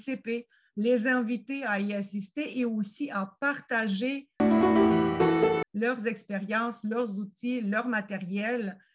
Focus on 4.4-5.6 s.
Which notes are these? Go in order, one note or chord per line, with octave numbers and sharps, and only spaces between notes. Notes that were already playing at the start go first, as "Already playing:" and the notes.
Already playing: A2 D4 F#4
E4
A2 F#4
E4 G4
E3
E3 F#4 A4
A4